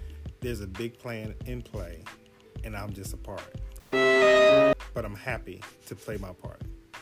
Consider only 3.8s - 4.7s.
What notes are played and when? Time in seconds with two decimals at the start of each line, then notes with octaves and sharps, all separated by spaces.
3.93 C3 E5
4.22 D#5
4.50 C#3